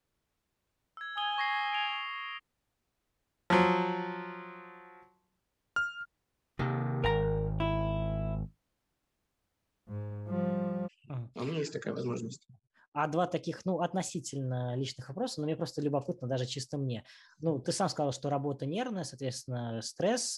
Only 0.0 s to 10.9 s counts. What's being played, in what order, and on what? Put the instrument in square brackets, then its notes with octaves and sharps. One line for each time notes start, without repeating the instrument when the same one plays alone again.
[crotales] E6 G#6
[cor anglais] G#5 [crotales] D#6 G7
[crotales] C#6 A#6 C7
D7 F7 G7
[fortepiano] F3 F#3
[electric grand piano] F6
[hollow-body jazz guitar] D#2 [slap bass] C3 D#3
[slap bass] G#1 [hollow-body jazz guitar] A#4 A#5
[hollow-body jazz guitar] E4
[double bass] G#2
F3 G3